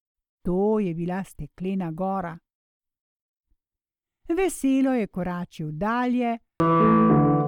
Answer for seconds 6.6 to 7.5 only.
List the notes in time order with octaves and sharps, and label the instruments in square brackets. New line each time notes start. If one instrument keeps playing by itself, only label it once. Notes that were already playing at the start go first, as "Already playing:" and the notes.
Already playing: [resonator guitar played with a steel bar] E3
[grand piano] A3
D3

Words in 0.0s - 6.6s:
To je bila steklena gora. Veselo je koračil dalje,